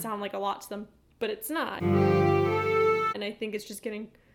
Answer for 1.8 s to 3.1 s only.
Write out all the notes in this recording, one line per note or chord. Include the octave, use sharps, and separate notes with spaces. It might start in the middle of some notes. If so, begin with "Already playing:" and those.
Already playing: G2 D3 F3
G4
A4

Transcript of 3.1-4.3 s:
And I think it's just getting,